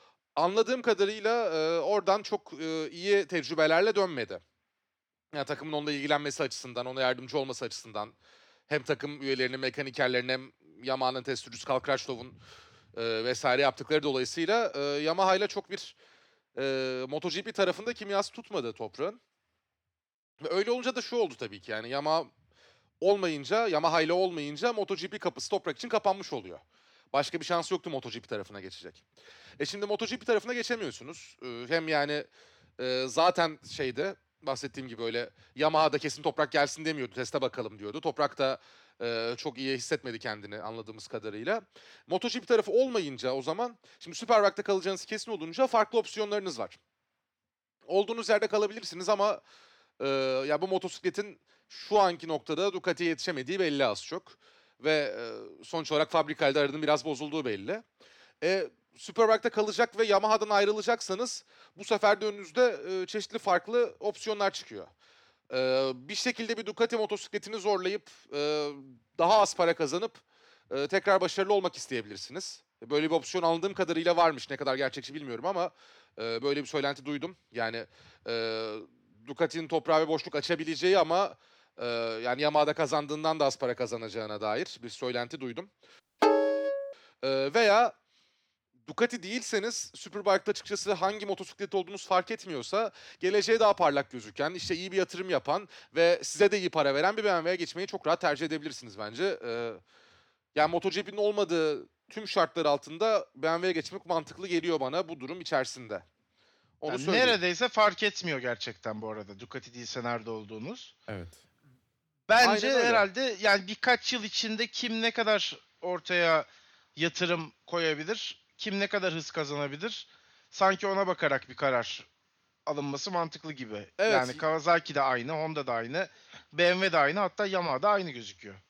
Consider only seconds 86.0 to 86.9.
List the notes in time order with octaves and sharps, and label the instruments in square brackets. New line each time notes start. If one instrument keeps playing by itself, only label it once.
[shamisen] D#4 G#4 A4 [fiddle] C#5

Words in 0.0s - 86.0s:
anladığım kadarıyla e, oradan çok e, iyi tecrübelerle dönmedi. Yani takımın onunla ilgilenmesi açısından, ona yardımcı olması açısından hem takım üyelerinin, mekanikerlerinin hem Yamaha'nın test sürücüsü Kalkraçlov'un e, vesaire yaptıkları dolayısıyla e, Yamaha ile çok bir e, MotoGP tarafında kimyası tutmadı toprağın. Ve öyle olunca da şu oldu tabii ki yani Yamaha olmayınca, Yamaha ile olmayınca MotoGP kapısı toprak için kapanmış oluyor. Başka bir şans yoktu MotoGP tarafına geçecek. E şimdi MotoGP tarafına geçemiyorsunuz. E, hem yani e, zaten şeyde bahsettiğim gibi öyle Yamaha'da kesin toprak gelsin demiyordu. Teste bakalım diyordu. Toprak da e, çok iyi hissetmedi kendini anladığımız kadarıyla. MotoGP tarafı olmayınca o zaman şimdi Superbike'da kalacağınız kesin olunca farklı opsiyonlarınız var. Olduğunuz yerde kalabilirsiniz ama e, ya bu motosikletin şu anki noktada Ducati'ye yetişemediği belli az çok. Ve e, sonuç olarak fabrikalde aranın biraz bozulduğu belli. E, Superbike'da kalacak ve Yamaha'dan ayrılacaksanız bu sefer de önünüzde e, çeşitli farklı opsiyonlar çıkıyor. E, bir şekilde bir Ducati motosikletini zorlayıp e, daha az para kazanıp e, tekrar başarılı olmak isteyebilirsiniz. Böyle bir opsiyon anladığım kadarıyla varmış. Ne kadar gerçekçi bilmiyorum ama e, böyle bir söylenti duydum. Yani e, Ducati'nin toprağı ve boşluk açabileceği ama e, yani Yamaha'da kazandığından da az para kazanacağına dair bir söylenti duydum.